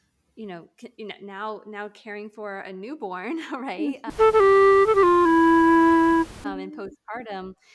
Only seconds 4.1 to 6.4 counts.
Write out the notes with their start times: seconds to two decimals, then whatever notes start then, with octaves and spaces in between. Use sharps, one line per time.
4.19 A4
4.33 A4
4.40 G4
4.86 A4
4.95 G4
5.03 F4
5.25 E4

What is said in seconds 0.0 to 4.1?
you know, you know now now caring for a newborn right mm-hmm.